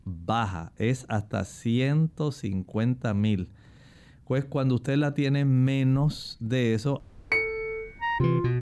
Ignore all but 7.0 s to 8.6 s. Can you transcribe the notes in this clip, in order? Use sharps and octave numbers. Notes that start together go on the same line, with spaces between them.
A4 C#7
A#5
C3 E3 F4
B2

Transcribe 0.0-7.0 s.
baja es hasta 150 mil. Pues cuando usted la tiene menos de eso,